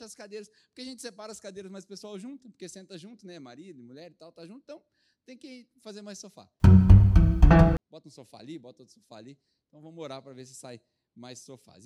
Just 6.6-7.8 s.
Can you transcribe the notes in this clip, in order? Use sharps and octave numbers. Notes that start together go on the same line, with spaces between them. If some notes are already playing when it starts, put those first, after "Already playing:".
F#2
G2
E3
D3
E3
D3